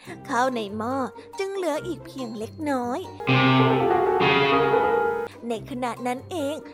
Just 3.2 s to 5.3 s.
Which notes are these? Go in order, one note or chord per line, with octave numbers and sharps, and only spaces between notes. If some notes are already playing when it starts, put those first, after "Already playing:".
Already playing: G#4 A#4
C3
G4 A4
G4 A4
F4 G4
F#4 G#4
G4 A4
C#3
G#4 A#4
G#4 A#4
A4 B4
G#4 A#4